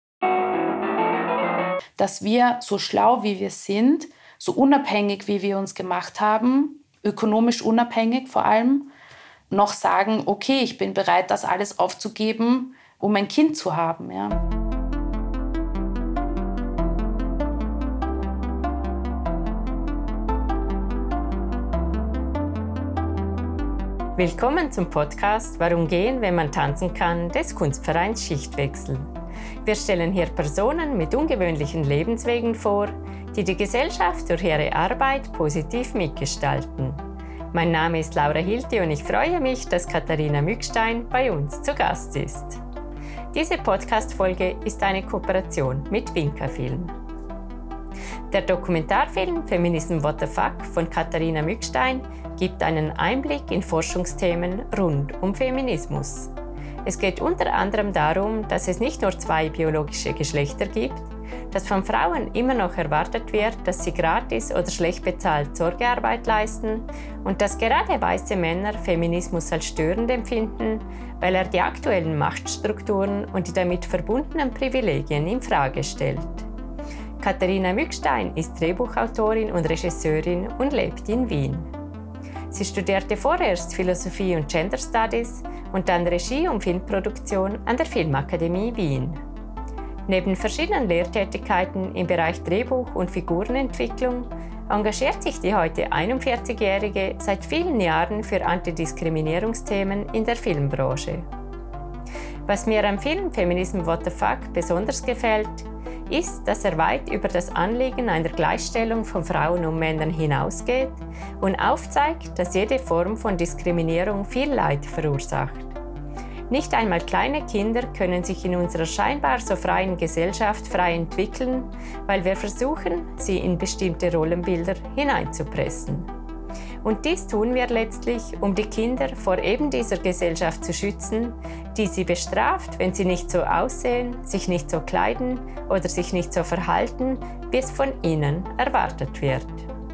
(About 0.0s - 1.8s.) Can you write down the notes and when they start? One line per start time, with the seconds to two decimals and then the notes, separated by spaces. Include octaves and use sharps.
0.23 G#2 F#4
0.38 G#2
0.53 E3
0.68 G#2
0.82 A2 G4
0.98 F3 A4
1.13 A2 A#4
1.28 A2 B4
1.38 C#5
1.42 F3 C5
1.58 F3 C#5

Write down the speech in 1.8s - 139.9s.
dass wir so schlau wie wir sind, so unabhängig wie wir uns gemacht haben, ökonomisch unabhängig vor allem, noch sagen, okay, ich bin bereit, das alles aufzugeben, um ein Kind zu haben. Ja. Willkommen zum Podcast Warum gehen, wenn man tanzen kann des Kunstvereins Schichtwechsel. Wir stellen hier Personen mit ungewöhnlichen Lebenswegen vor, die die Gesellschaft durch ihre Arbeit positiv mitgestalten. Mein Name ist Laura Hilti und ich freue mich, dass Katharina Mückstein bei uns zu Gast ist. Diese Podcast-Folge ist eine Kooperation mit Winka Film. Der Dokumentarfilm Feminism What the Fuck von Katharina Mückstein gibt einen Einblick in Forschungsthemen rund um Feminismus. Es geht unter anderem darum, dass es nicht nur zwei biologische Geschlechter gibt, dass von Frauen immer noch erwartet wird, dass sie gratis oder schlecht bezahlt Sorgearbeit leisten und dass gerade weiße Männer Feminismus als störend empfinden, weil er die aktuellen Machtstrukturen und die damit verbundenen Privilegien in Frage stellt. Katharina Mückstein ist Drehbuchautorin und Regisseurin und lebt in Wien. Sie studierte vorerst Philosophie und Gender Studies und dann Regie und Filmproduktion an der Filmakademie Wien. Neben verschiedenen Lehrtätigkeiten im Bereich Drehbuch und Figurenentwicklung engagiert sich die heute 41-Jährige seit vielen Jahren für Antidiskriminierungsthemen in der Filmbranche. Was mir am Film Feminism What the Fuck besonders gefällt, ist, dass er weit über das Anliegen einer Gleichstellung von Frauen und Männern hinausgeht und aufzeigt, dass jede Form von Diskriminierung viel Leid verursacht. Nicht einmal kleine Kinder können sich in unserer scheinbar so freien Gesellschaft frei entwickeln, weil wir versuchen, sie in bestimmte Rollenbilder hineinzupressen. Und dies tun wir letztlich, um die Kinder vor eben dieser Gesellschaft zu schützen, die sie bestraft, wenn sie nicht so aussehen, sich nicht so kleiden oder sich nicht so verhalten, wie es von ihnen erwartet wird.